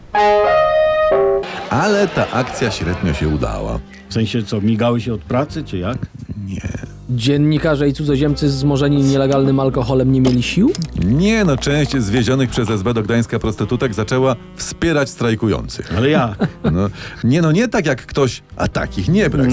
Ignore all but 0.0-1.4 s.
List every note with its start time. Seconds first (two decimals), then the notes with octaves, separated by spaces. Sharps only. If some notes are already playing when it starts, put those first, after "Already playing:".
0.15 G#3 G#5
0.44 C#5 D#5 F5
1.11 G4 C#5 E5